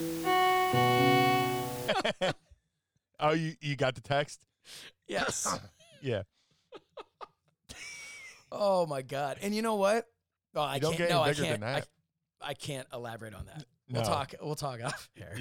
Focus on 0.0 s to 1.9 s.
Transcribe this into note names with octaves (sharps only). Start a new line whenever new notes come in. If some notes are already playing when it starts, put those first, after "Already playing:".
Already playing: E3
F#4
B2 F#4
C#3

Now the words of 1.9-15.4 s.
Oh, you, you got the text? Yes. Yeah. oh my god. And you know what? Oh, I don't can't. get no, I can't. I, I can't elaborate on that. We'll talk. We'll talk off air.